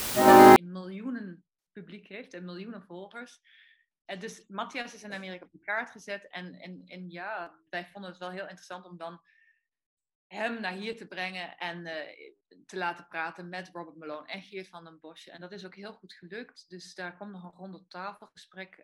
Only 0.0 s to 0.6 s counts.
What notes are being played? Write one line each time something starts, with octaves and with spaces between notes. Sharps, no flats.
B2 G#3 C4 D#4 D#5
D5
G#4